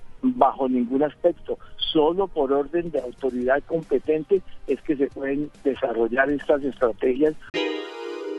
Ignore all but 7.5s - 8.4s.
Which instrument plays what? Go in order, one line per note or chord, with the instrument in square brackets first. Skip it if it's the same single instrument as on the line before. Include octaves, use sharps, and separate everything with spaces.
[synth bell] D#4 F4 G4 G#4 A#4 B4